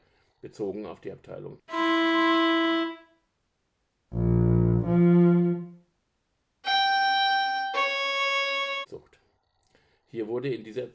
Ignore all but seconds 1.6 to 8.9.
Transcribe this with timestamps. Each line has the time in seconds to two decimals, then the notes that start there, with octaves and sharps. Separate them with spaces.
1.71 E4 C6
4.14 A#1
4.86 F3
6.65 G5
7.74 C#5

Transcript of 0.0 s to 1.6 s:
bezogen auf die Abteilung